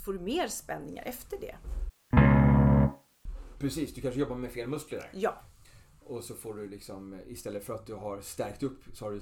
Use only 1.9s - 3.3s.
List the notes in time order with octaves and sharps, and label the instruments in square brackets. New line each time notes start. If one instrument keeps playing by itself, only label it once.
[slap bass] C#2 B2